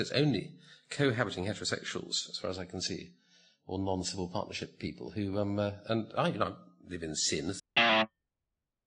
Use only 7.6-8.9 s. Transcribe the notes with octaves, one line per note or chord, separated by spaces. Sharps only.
A#2
A2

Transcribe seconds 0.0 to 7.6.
So it's only cohabiting heterosexuals, as far as I can see, or non-civil partnership people who, um, uh, and I, you know, live in sin, as